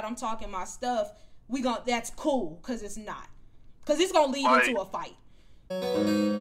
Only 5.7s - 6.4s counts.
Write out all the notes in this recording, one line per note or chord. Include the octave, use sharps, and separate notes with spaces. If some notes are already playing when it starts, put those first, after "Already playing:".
Already playing: F#3
B3
G#2
D#4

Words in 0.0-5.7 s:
I'm talking my stuff. We gon' that's cool because it's not because it's gonna lead Like- into a fight.